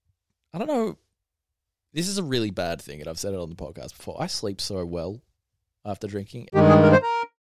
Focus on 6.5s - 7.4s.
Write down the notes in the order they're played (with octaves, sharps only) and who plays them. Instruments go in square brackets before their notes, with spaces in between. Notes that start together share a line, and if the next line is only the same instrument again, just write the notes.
[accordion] G2 D#3 G#3 G4
G#4
A#4
C5
A#4